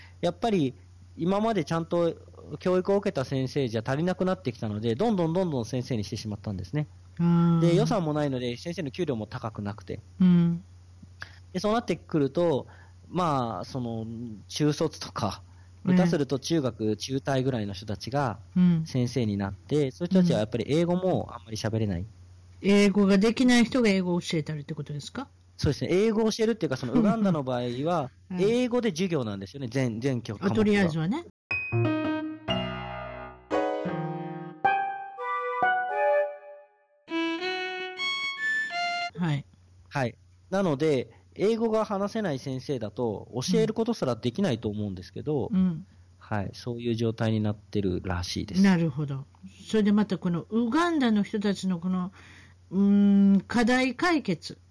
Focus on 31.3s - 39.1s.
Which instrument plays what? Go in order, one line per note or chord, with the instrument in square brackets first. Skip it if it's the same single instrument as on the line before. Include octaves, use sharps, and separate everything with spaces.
[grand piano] D#7
A#2
D#4
D#4
[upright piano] B1 E5 F7
D#4 G#4 B4 C#5 D#5 F#5
D#3 F3
[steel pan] G5 G#5
[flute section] B4 D6
[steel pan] F#5
[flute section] G#4 D5 G#5
[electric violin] E4
F#4
C#6
A6
F5